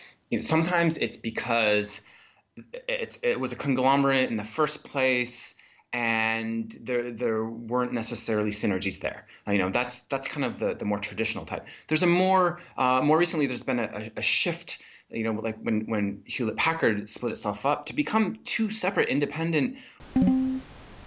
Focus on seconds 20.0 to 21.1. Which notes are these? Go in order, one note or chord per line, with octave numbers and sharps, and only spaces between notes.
C4
F#3
C4